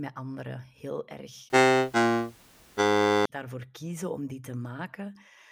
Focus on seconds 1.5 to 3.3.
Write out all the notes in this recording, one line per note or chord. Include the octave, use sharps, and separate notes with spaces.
C3
A#2
G#2